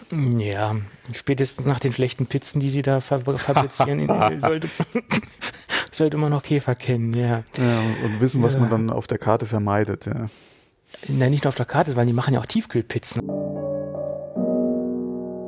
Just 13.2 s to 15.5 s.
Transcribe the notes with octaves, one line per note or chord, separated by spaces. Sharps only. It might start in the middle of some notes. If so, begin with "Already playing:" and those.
Already playing: F2 D3 G3
D5
C#5
D5
E2 B2 F#3 A#3 D#5